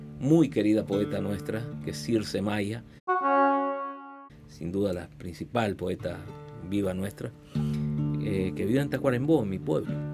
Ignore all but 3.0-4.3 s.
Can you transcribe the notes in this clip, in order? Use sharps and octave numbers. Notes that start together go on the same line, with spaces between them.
F#4
C#4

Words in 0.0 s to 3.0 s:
muy querida poeta nuestra, que es Circe Maya,